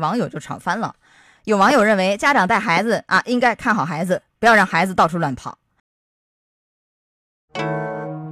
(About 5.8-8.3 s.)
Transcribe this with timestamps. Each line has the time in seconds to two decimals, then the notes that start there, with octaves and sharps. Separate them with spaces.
7.55 D#3 A3 E4 F#4 C#5